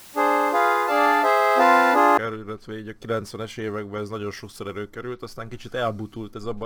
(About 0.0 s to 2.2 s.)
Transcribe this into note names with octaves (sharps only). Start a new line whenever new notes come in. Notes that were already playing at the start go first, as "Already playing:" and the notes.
D4 G#4 C5
F4 G#4 B4 F5
D4 G#4 D5 F5 A5
G#4 C5 E5
C4 F4 B4 F5 A5
D4 F4 G#4